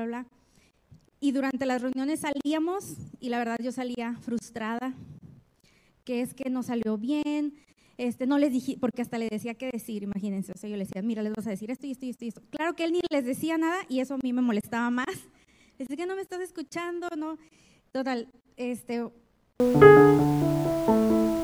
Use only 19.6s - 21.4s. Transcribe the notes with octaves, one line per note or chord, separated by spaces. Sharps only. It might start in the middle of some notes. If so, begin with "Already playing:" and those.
Already playing: B3
D3
G#4
D3
D3
E4
E4
A3
E4